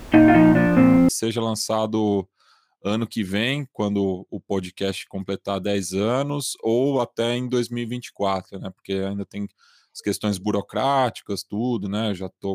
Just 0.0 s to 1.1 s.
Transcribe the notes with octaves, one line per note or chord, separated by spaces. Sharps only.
A#2 D#4
F4
F3 D#4
F3 D4
A#2 C4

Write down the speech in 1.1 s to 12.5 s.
seja lançado ano que vem, quando o podcast completar 10 anos, ou até em 2024, né? Porque ainda tem as questões burocráticas, tudo, né? Já estou